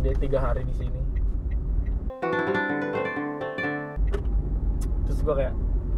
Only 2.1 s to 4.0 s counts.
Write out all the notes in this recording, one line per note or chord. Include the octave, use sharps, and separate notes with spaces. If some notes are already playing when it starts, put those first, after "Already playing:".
Already playing: C4
E3 F#4
D4
E4
G3 C4
D4
D3
B4
A3 C4 C5
D5
D3
A3 C4
D5
D3 E5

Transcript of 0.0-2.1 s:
Dia tiga hari di sini.